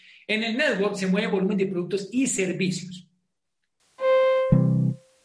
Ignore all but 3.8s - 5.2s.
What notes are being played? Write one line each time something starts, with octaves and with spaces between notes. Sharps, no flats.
C5
C3 E3 G3 C4